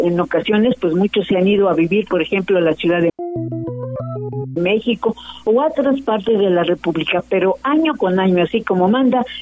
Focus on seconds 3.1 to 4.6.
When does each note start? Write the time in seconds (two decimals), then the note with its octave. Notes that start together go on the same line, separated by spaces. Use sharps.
3.19 F4
3.36 B2 E4
3.52 E4
3.67 B2 B4
3.83 C5
3.96 D5
4.00 B2 E5
4.15 G#4
4.32 C3 G#4